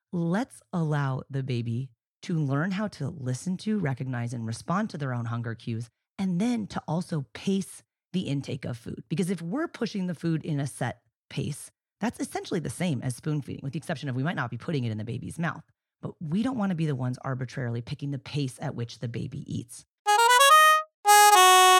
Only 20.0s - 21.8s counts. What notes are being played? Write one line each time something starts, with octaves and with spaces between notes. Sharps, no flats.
G#4
A#4
B4
C#5
D#5
G#4
G#4
F#4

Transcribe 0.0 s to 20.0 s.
Let's allow the baby to learn how to listen to, recognize, and respond to their own hunger cues, and then to also pace the intake of food. Because if we're pushing the food in a set pace, that's essentially the same as spoon feeding, with the exception of we might not be putting it in the baby's mouth. But we don't want to be the ones arbitrarily picking the pace at which the baby eats.